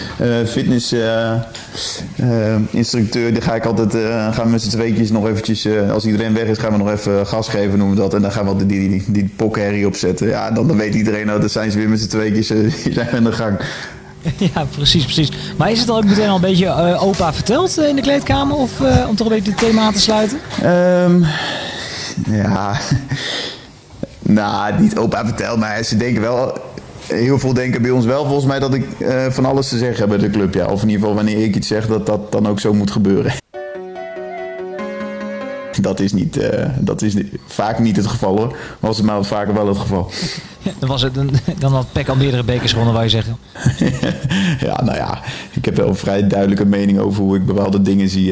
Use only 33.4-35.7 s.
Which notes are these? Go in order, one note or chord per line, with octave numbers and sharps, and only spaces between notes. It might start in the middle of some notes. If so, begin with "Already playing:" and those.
F#4 D5
F#3
F#4 E5
F#3 D#5
F5
F#4 E5
F#3
D5
G#3 C#5
G#3
G#3
C4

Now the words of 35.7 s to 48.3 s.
Dat is, niet, uh, dat is niet, vaak niet het geval hoor. Was het maar wat vaker wel het geval. dan, was het een, dan had Peck al meerdere bekers gewonnen, wou je zeggen? ja, nou ja, ik heb wel een vrij duidelijke mening over hoe ik bepaalde dingen zie.